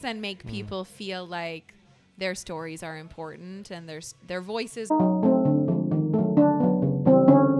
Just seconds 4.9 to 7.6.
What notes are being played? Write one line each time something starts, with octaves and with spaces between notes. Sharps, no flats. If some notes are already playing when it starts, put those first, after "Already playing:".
Already playing: D#4
F#3
A3 C4
D3
F3 G#3
D#3
F#3 A3
D3 D4
F#3 B3
C#3
E3 G3 C4
D3 C#4